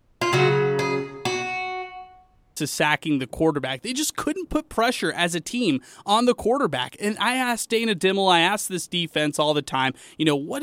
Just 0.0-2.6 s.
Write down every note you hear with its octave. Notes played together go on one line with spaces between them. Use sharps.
F4
C#3 F#3 F#4
G#4
F#4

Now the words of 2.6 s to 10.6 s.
to sacking the quarterback. They just couldn't put pressure as a team on the quarterback. And I asked Dana Dimel, I asked this defense all the time, you know, what